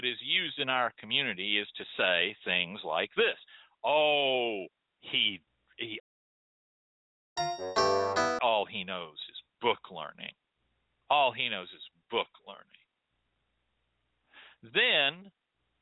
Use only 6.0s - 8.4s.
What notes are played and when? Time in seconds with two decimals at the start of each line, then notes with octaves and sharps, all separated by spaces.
7.38 F4 A#5
7.59 F#2
7.76 G2 A3 G4
8.16 B3 E4